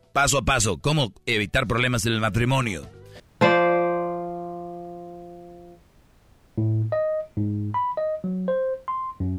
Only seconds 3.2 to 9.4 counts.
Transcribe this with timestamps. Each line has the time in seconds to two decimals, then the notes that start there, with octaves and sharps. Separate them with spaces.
3.41 F3 C5 D5
6.58 A2
6.92 D#5
7.37 G#2
7.74 B5
7.97 D#5
8.24 F#3
8.48 C5
8.88 C6
9.20 F#2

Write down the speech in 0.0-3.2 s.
Paso a paso, cómo evitar problemas en el matrimonio.